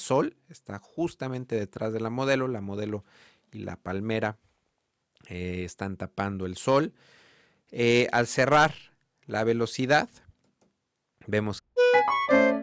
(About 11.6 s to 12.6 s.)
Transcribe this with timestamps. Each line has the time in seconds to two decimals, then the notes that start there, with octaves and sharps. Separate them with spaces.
11.76 B4
11.94 G#5 B6
12.08 B5 C#6
12.29 A3 C#4 C5 D5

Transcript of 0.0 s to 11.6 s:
sol. Está justamente detrás de la modelo. La modelo y la palmera eh, están tapando el sol. Eh, al cerrar la velocidad, vemos